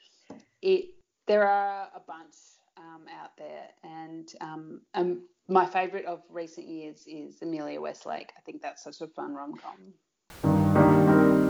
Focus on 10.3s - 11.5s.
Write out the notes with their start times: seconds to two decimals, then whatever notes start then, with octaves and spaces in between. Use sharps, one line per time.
10.43 G2 D#3 G3
10.75 D#3 G3 A#3 D4
11.07 G3 C4 D#4 A#4